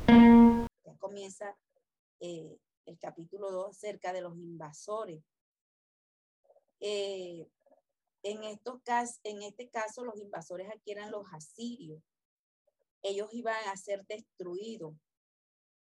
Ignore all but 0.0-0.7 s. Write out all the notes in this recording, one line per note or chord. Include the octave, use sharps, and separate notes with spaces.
A#3